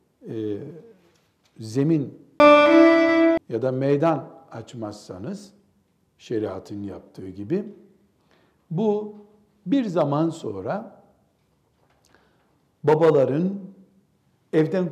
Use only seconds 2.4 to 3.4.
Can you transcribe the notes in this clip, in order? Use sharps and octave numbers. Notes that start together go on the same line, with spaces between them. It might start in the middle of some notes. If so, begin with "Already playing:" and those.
Already playing: D4
E4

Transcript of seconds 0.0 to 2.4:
e, zemin